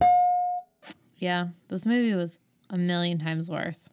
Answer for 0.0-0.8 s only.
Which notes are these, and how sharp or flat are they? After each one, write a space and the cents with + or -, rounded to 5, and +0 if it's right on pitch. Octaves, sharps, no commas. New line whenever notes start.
F5 +45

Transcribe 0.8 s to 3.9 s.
yeah, this movie was a million times worse.